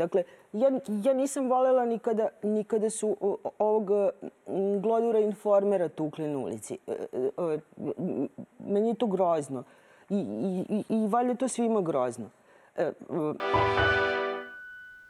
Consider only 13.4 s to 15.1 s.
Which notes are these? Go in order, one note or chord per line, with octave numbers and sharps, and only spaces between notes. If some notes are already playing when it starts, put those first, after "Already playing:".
Already playing: G3 B3 E4 G4 D5
B5
F#6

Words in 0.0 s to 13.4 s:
Dakle, ja, ja nisam volela nikada, nikada su ovog glodura informera tukli na ulici. E, e, e, meni je to grozno. I, i, i, i valjda to svima grozno.